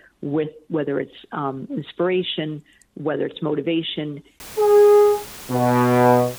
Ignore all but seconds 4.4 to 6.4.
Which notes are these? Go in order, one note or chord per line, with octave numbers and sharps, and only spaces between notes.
G#4
B2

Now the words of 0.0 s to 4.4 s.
with whether it's um, inspiration, whether it's motivation,